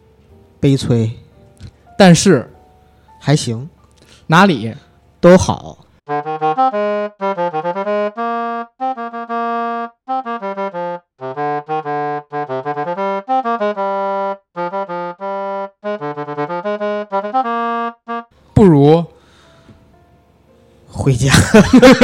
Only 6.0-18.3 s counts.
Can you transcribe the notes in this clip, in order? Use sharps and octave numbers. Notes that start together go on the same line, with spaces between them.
D3
D#3
D#3
C4
G#3
G3
F3
D#3
F3
G3
G#3
A#3
C4
A#3
A#3
A#3
C4
A#3
G3
G3
F3
C3
D3
D#3
D3
D3
C3
D3
D3
F3
G3
C4
A#3
G#3
G3
F3
G3
F3
G3
G#3
D3
D3
D3
D3
F3
G#3
G#3
G3
G#3
C4
A#3
A#3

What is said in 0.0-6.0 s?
悲催，但是还行，哪里都好，